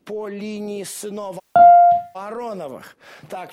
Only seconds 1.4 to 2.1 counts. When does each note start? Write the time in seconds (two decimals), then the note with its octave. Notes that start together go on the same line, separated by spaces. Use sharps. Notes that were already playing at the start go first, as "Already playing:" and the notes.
1.56 F5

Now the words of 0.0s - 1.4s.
по линии сынов